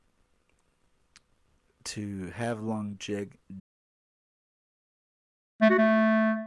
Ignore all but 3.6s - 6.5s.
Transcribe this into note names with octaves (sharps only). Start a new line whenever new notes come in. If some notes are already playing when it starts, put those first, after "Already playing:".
A3
F#4
A3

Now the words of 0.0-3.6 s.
to have longe-